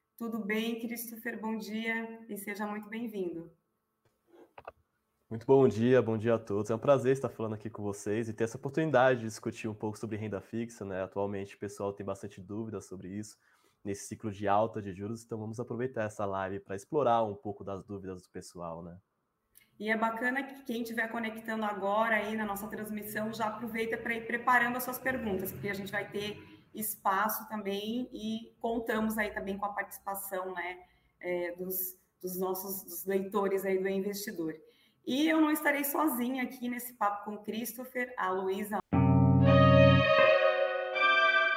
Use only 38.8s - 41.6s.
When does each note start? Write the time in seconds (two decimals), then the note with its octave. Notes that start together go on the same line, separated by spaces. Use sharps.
38.93 F#2 C3
39.45 C#5 D#5
40.19 F#4 C5
40.93 E5 D6 G6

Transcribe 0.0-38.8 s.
tudo bem, Christopher? Bom dia e seja muito bem-vindo. Muito bom dia, bom dia a todos. É um prazer estar falando aqui com vocês e ter essa oportunidade de discutir um pouco sobre renda fixa, né? Atualmente o pessoal tem bastante dúvidas sobre isso, nesse ciclo de alta de juros, então vamos aproveitar essa live para explorar um pouco das dúvidas do pessoal, né? E é bacana que quem estiver conectando agora aí na nossa transmissão já aproveita para ir preparando as suas perguntas, porque a gente vai ter espaço também e contamos aí também com a participação né, é, dos, dos, nossos dos leitores aí do investidor. E eu não estarei sozinha aqui nesse papo com o Christopher, a Luísa